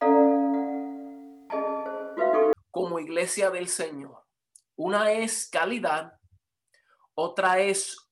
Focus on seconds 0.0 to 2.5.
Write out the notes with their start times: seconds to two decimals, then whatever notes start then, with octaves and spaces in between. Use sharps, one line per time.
0.01 C#4 A4 D5 F5 F#5 A#5
0.54 F#5
1.50 G#4 D#5 G#5 A5
1.86 C5
2.17 F4 F#4 B4 E5 F5
2.33 D#4 A4 G5 C#6